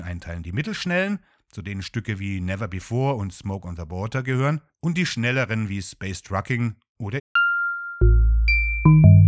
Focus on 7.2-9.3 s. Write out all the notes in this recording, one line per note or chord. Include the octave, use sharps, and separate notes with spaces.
F6
A1
D7
D#3
G2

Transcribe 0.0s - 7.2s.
einteilen. Die mittelschnellen, zu denen Stücke wie Never Before und Smoke on the Water gehören, und die schnelleren wie Space Trucking oder